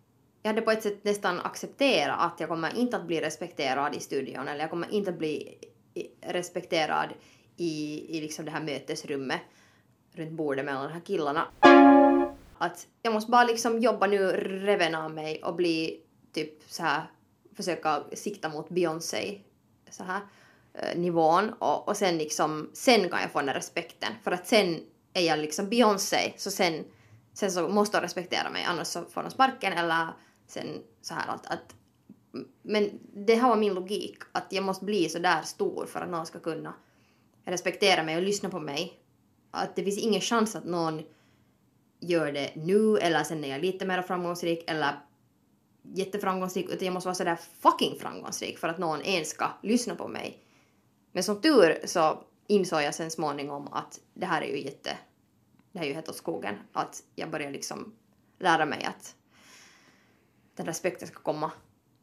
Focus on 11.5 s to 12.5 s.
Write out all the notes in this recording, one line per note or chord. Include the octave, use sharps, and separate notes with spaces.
C#4 F4 D5 G#5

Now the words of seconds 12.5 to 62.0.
Att jag måste bara liksom jobba nu reven av mig och bli typ så här försöka sikta mot Beyoncé så här eh, nivån och, och sen liksom sen kan jag få den respekten för att sen är jag liksom Beyoncé så sen sen så måste de respektera mig annars så får de sparken eller sen så här att, att men det här var min logik att jag måste bli så där stor för att någon ska kunna respektera mig och lyssna på mig. Att det finns ingen chans att någon gör det nu eller sen när jag är lite mer framgångsrik eller jätteframgångsrik utan jag måste vara sådär fucking framgångsrik för att någon ens ska lyssna på mig. Men som tur så insåg jag sen småningom att det här är ju jätte... Det här är ju helt åt skogen. Att jag börjar liksom lära mig att den respekten ska komma